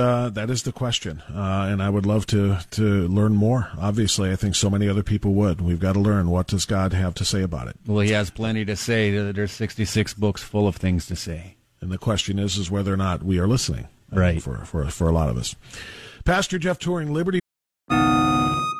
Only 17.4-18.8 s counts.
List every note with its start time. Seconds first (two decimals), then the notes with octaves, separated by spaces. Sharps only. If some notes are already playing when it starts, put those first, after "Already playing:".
17.90 G#1 C#2 B3 D#4 F#5 D#6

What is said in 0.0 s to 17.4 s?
uh, that is the question, uh, and I would love to to learn more. Obviously, I think so many other people would. We've got to learn what does God have to say about it. Well, He has plenty to say. There's 66 books full of things to say. And the question is, is whether or not we are listening. Right. For, for, for a lot of us. Pastor Jeff Tauring, Liberty